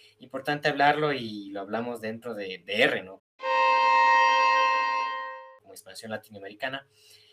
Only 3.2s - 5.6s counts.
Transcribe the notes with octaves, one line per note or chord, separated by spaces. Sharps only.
C5 A#5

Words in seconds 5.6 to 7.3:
Como expansión latinoamericana.